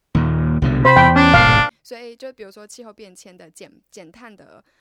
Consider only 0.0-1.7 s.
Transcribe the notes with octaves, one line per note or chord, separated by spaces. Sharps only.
D#2 A#2
C2 B2 D3
C3 C5 B5
E2 G5
C#4 D4
D#1 G#1 B2 F5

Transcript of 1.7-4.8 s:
所以，就比如说气候变迁的减减碳的